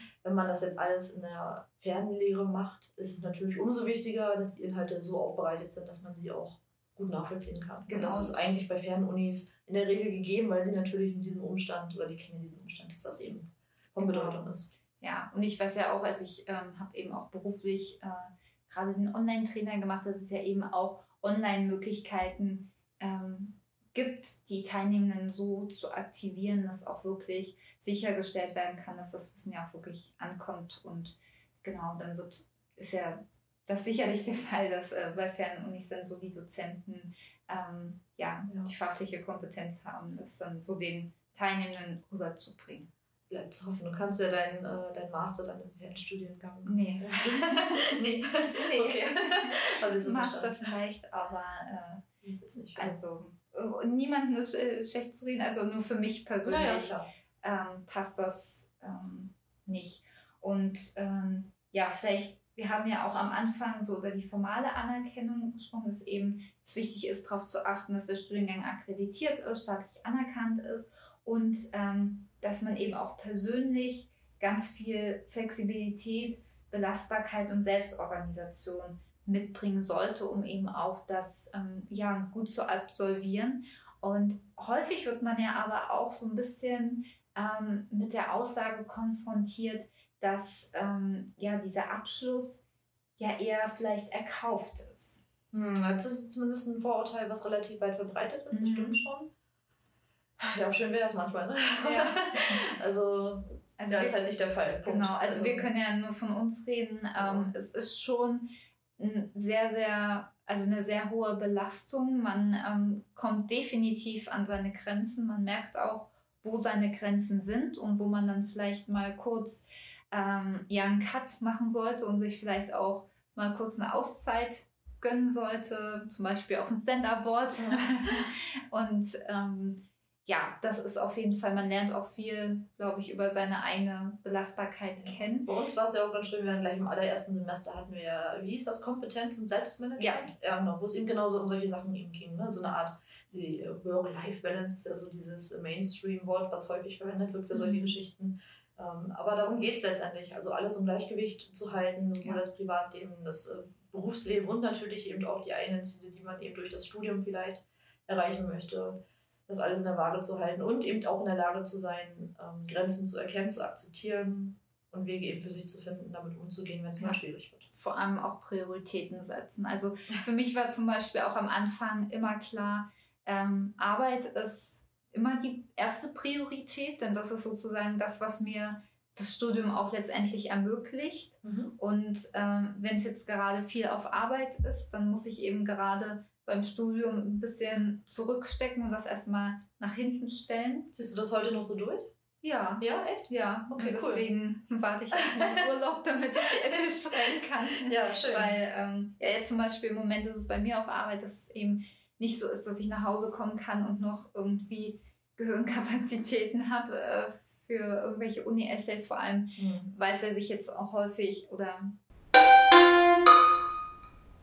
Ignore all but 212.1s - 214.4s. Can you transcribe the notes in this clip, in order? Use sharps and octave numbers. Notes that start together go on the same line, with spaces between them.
G5
F4
D#6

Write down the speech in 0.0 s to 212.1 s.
Wenn man das jetzt alles in der Fernlehre macht, ist es natürlich umso wichtiger, dass die Inhalte so aufbereitet sind, dass man sie auch gut nachvollziehen kann. Genau. Und das ist eigentlich bei Fernunis in der Regel gegeben, weil sie natürlich in diesem Umstand oder die kennen diesen Umstand, dass das eben von genau. Bedeutung ist. Ja, und ich weiß ja auch, also ich ähm, habe eben auch beruflich äh, gerade den Online-Trainer gemacht, dass es ja eben auch Online-Möglichkeiten ähm, gibt, die Teilnehmenden so zu aktivieren, dass auch wirklich sichergestellt werden kann, dass das Wissen ja auch wirklich ankommt. Und genau, dann wird, ist ja das sicherlich der Fall, dass äh, bei Fernunis dann so die Dozenten ähm, ja, ja, die fachliche Kompetenz haben, das dann so den Teilnehmenden rüberzubringen. Bleibt zu hoffen. Du kannst ja deinen äh, dein Master dann im Fernstudiengang. Nee. nee. nee. Okay. Master vielleicht, aber äh, also niemanden ist äh, schlecht zu reden, also nur für mich persönlich naja, ähm, passt das ähm, nicht. Und ähm, ja, vielleicht, wir haben ja auch am Anfang so über die formale Anerkennung gesprochen, dass eben es wichtig ist, darauf zu achten, dass der Studiengang akkreditiert ist, staatlich anerkannt ist und ähm, dass man eben auch persönlich ganz viel Flexibilität, Belastbarkeit und Selbstorganisation mitbringen sollte, um eben auch das ähm, ja, gut zu absolvieren. Und häufig wird man ja aber auch so ein bisschen ähm, mit der Aussage konfrontiert, dass ähm, ja dieser Abschluss ja eher vielleicht erkauft ist. Hm, das ist zumindest ein Vorurteil, was relativ weit verbreitet ist, das mhm. stimmt schon. Ja, schön wäre das manchmal, ne? Ja. also, also ja, wir, ist halt nicht der Fall. Punkt. Genau, also, also, wir können ja nur von uns reden. Ähm, es ist schon sehr, sehr, also eine sehr hohe Belastung. Man ähm, kommt definitiv an seine Grenzen. Man merkt auch, wo seine Grenzen sind und wo man dann vielleicht mal kurz ähm, ja einen Cut machen sollte und sich vielleicht auch mal kurz eine Auszeit gönnen sollte, zum Beispiel auf dem Stand-Up-Board. und ähm, ja, das ist auf jeden Fall, man lernt auch viel, glaube ich, über seine eigene Belastbarkeit kennen. Bei uns war es ja auch ganz schön, wir hatten gleich im allerersten Semester hatten wir ja, wie hieß das, Kompetenz und Selbstmanagement? Ja. Ja, genau, wo es eben genauso um solche Sachen eben ging, ne? so eine Art, die Work-Life-Balance ist ja so dieses Mainstream-Wort, was häufig verwendet wird für solche mhm. Geschichten. Ähm, aber darum geht es letztendlich, also alles im Gleichgewicht zu halten, sowohl ja. das Privatleben, das äh, Berufsleben und natürlich eben auch die eigenen Ziele, die man eben durch das Studium vielleicht erreichen möchte das alles in der Waage zu halten und eben auch in der Lage zu sein, ähm, Grenzen zu erkennen, zu akzeptieren und Wege eben für sich zu finden, damit umzugehen, wenn es mal schwierig wird. Vor allem auch Prioritäten setzen. Also für mich war zum Beispiel auch am Anfang immer klar, ähm, Arbeit ist immer die erste Priorität, denn das ist sozusagen das, was mir das Studium auch letztendlich ermöglicht. Mhm. Und ähm, wenn es jetzt gerade viel auf Arbeit ist, dann muss ich eben gerade beim Studium ein bisschen zurückstecken und das erstmal nach hinten stellen. Siehst du das heute noch so durch? Ja. Ja, echt? Ja, Okay, und cool. deswegen warte ich auf den Urlaub, damit ich die Essays schreiben kann. Ja, schön. Weil ähm, ja, jetzt zum Beispiel im Moment ist es bei mir auf Arbeit, dass es eben nicht so ist, dass ich nach Hause kommen kann und noch irgendwie Gehirnkapazitäten habe äh, für irgendwelche Uni-Essays, vor allem, Mhm. weil es ja sich jetzt auch häufig oder